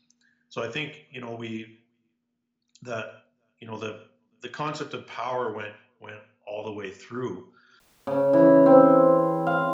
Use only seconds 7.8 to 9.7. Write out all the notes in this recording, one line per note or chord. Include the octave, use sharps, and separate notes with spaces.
C#3
E3
C4
F5